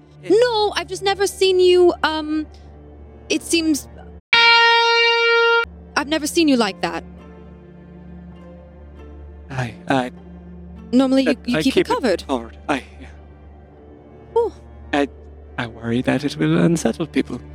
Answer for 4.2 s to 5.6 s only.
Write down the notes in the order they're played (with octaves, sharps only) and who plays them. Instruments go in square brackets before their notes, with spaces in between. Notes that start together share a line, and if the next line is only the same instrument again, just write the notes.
[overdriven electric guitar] A#4